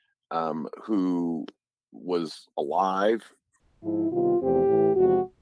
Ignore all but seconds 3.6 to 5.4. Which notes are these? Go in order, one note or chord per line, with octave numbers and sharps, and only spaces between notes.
G#2 F3 G#3 E4
C3 D#3 G3 B3 F4
E2 C3 F3 A3 C4 G4
A2 E3 A3
E2 C3 F3 G#3 F#4